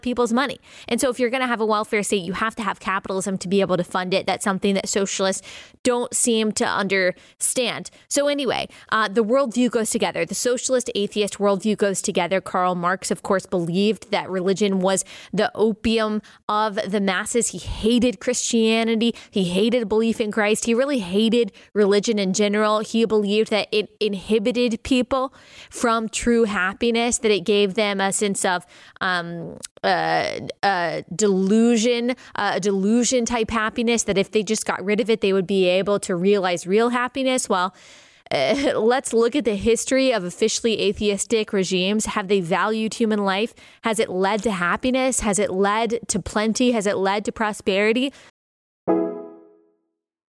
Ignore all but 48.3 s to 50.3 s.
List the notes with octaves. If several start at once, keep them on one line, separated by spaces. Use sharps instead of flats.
F#3 A3 B3 E4 G#4